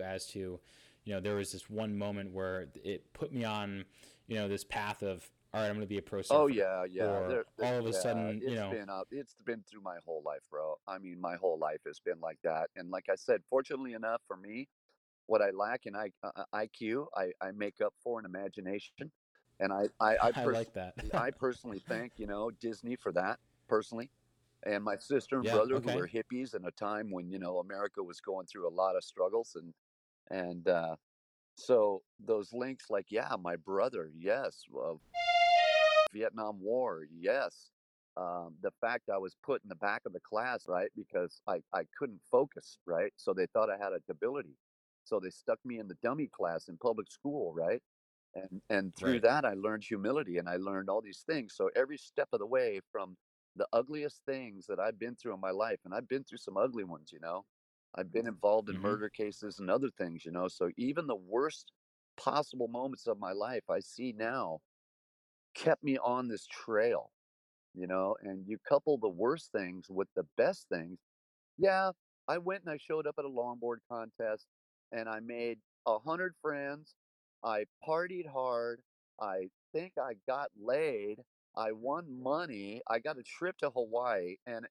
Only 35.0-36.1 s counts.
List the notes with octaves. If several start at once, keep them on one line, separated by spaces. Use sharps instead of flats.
F5
D#5